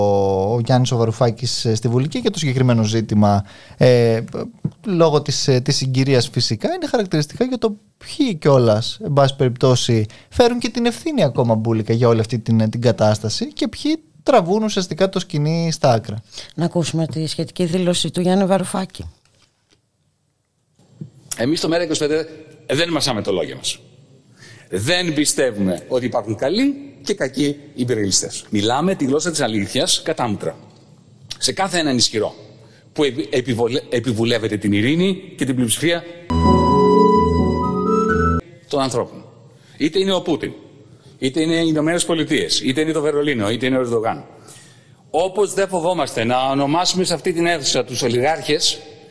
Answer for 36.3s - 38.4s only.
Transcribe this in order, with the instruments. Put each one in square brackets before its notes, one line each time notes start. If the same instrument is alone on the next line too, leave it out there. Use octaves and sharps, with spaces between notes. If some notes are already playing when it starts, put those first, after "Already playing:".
Already playing: [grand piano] E2 [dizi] B5
[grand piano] F#3
C#3
A3
E2
F#3
[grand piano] C#3 [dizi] D#6
[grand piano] A3 [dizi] E6
[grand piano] E2 [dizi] F#6
[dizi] E6